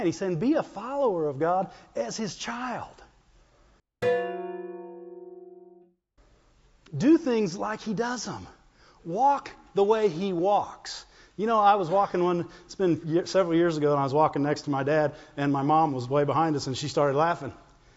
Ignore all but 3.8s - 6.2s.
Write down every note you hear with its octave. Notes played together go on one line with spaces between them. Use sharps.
F#3 F4 B4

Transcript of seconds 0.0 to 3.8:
He's saying, be a follower of God as his child.